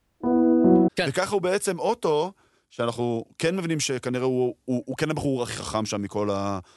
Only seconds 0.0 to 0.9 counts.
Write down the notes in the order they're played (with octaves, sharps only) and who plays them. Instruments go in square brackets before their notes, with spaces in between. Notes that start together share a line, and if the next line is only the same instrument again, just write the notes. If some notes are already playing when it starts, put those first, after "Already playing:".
[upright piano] B3 [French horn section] E4
[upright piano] F#3